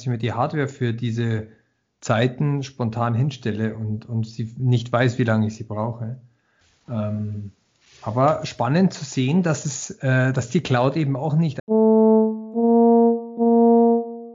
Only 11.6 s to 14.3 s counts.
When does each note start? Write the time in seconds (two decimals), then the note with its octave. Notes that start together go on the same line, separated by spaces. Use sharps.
11.70 A3
12.55 A#3
13.39 A#3